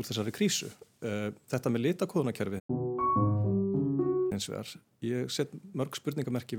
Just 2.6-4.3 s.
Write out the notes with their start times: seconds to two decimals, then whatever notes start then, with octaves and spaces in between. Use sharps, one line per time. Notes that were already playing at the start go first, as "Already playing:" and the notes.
2.69 B2
2.98 C#6
3.16 G#2
3.44 G3
3.74 C#3
3.99 F#4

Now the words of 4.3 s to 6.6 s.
hins vegar, ég set mörg spurningamerki